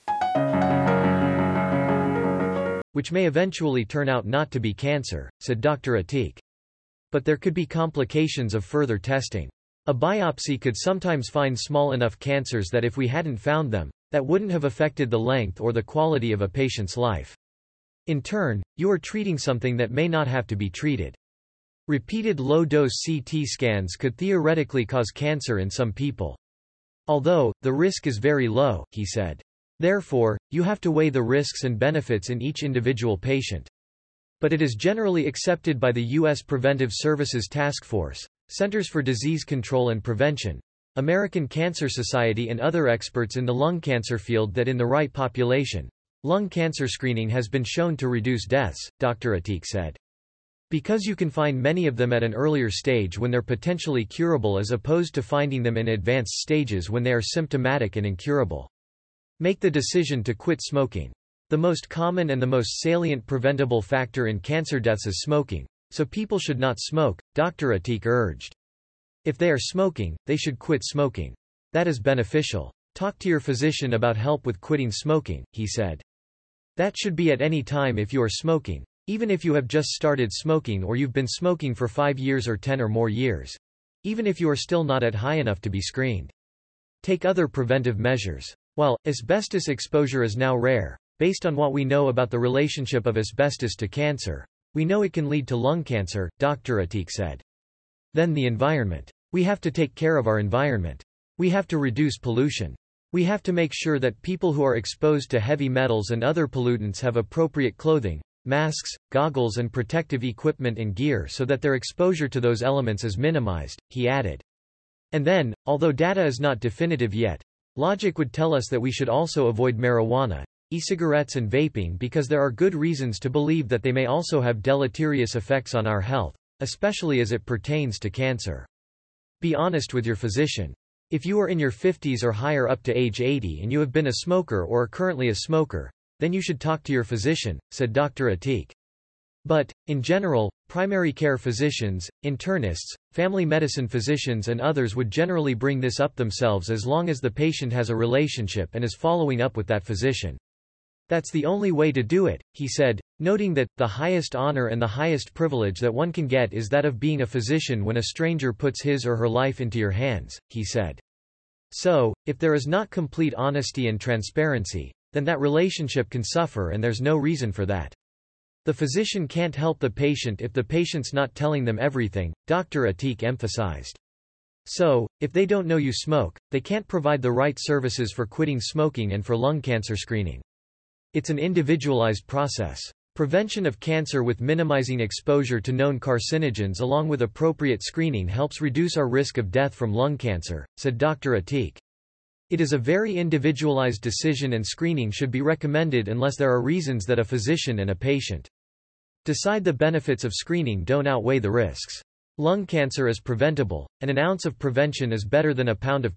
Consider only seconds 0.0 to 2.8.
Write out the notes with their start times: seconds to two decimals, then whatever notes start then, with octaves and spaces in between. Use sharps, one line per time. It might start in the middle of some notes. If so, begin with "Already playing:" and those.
0.08 G#5
0.21 F#5
0.35 C#3 D#5
0.53 F#2
0.62 F#5
0.70 C#3
0.86 F#2 A#4
1.04 F#2
1.21 C#3
1.38 F#2
1.55 F#2
1.72 C#3
1.88 F#2 G#4
2.06 C#3
2.15 A#4
2.24 F#2
2.40 F#2 A#4
2.56 C#5
2.66 A#4